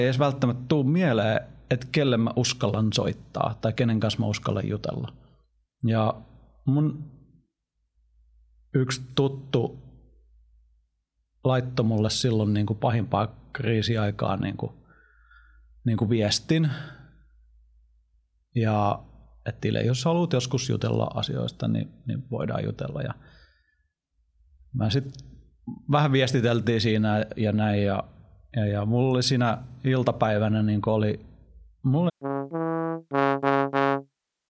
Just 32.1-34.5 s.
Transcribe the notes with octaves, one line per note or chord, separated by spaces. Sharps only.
C#3
E3
C#3
C#3
C#3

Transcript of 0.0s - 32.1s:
edes välttämättä tule mieleen, että kelle mä uskallan soittaa tai kenen kanssa mä uskallan jutella. Ja mun yksi tuttu laittoi mulle silloin niin kuin pahimpaa kriisiaikaa niin kuin, niin kuin viestin. Ja että jos haluat joskus jutella asioista, niin, niin voidaan jutella. Ja mä sitten vähän viestiteltiin siinä ja näin. Ja, ja, ja mulla oli siinä iltapäivänä niin kuin oli, mulla